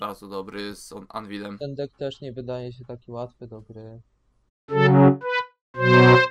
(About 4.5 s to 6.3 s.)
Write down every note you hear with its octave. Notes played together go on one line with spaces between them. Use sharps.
C#3 F#3 A4
B4
B2 F#3 C5